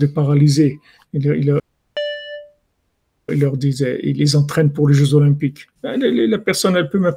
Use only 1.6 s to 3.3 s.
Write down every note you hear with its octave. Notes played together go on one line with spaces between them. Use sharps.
D5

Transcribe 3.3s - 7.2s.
leur disent ils les entraînent pour les Jeux Olympiques ben, la personne elle peut même